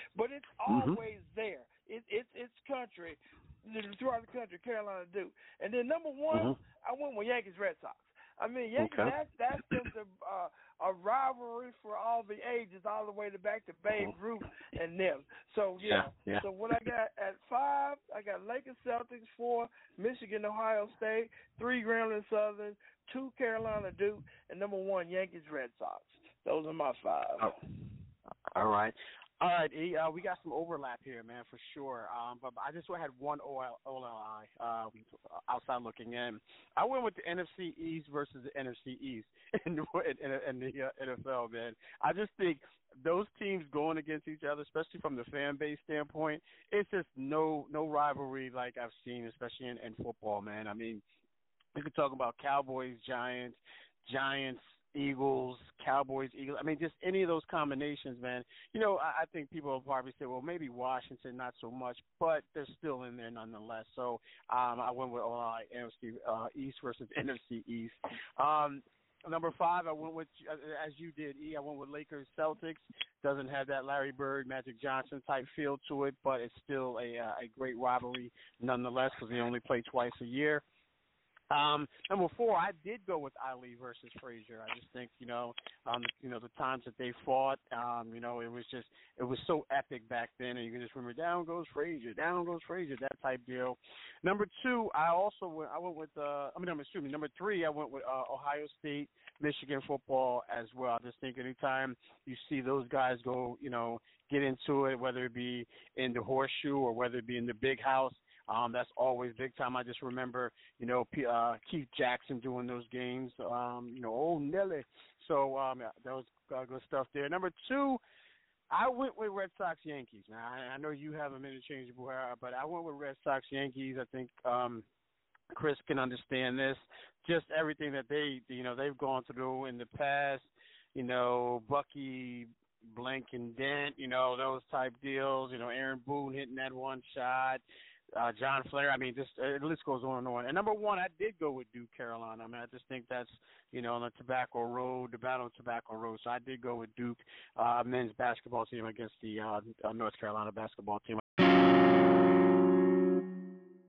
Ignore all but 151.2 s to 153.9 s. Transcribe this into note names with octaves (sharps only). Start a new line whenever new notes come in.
F#3 C#4 F4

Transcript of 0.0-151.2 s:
but it's mm-hmm. always there. It, it's it's country throughout the country. Carolina Duke, and then number one, mm-hmm. I went with Yankees Red Sox. I mean, Yankees. Okay. That's that's just a uh, a rivalry for all the ages, all the way to back to Babe Mm-hmm. Ruth and them. So yeah. Yeah, yeah. So what I got at five, I got Lakers Celtics. Four, Michigan Ohio State. Three Grambling Southern. Two Carolina Duke, and number one Yankees Red Sox. Those are my five. Oh. All right. All right, E, uh, we got some overlap here, man, for sure. Um, but I just had one OL, OLI um, outside looking in. I went with the NFC East versus the NFC East in, in, in the uh, NFL, man. I just think those teams going against each other, especially from the fan base standpoint, it's just no no rivalry like I've seen, especially in, in football, man. I mean, you could talk about Cowboys, Giants, Giants, Eagles, Cowboys, Eagles. I mean, just any of those combinations, man. You know, I, I think people will probably say, well, maybe Washington, not so much, but they're still in there nonetheless. So um, I went with uh, NFC uh, East versus NFC East. Um, number five, I went with, as you did, E, I went with Lakers Celtics. Doesn't have that Larry Bird, Magic Johnson type feel to it, but it's still a, uh, a great rivalry nonetheless because they only play twice a year. Um, number four, I did go with Ali versus Frazier. I just think, you know, um, you know, the times that they fought, um, you know, it was just, it was so epic back then, and you can just remember, down goes Frazier, down goes Frazier, that type deal. Number two, I also went, I went with, uh, I mean, I'm me, number three, I went with uh, Ohio State, Michigan football as well. I just think anytime you see those guys go, you know, get into it, whether it be in the horseshoe or whether it be in the big house, um, that's always big time. I just remember, you know, P- uh, Keith Jackson doing those games. Um, you know, old Nelly. So um, that was uh, good stuff there. Number two, I went with Red Sox Yankees. Now I, I know you have them interchangeable, uh, but I went with Red Sox Yankees. I think um, Chris can understand this. Just everything that they, you know, they've gone through in the past. You know, Bucky Blank and Dent, you know, those type deals. You know, Aaron Boone hitting that one shot uh, John Flair. I mean, this uh, the list goes on and on. And number one, I did go with Duke Carolina. I mean, I just think that's you know on the Tobacco Road, the Battle of Tobacco Road. So I did go with Duke uh, men's basketball team against the uh, uh, North Carolina basketball team.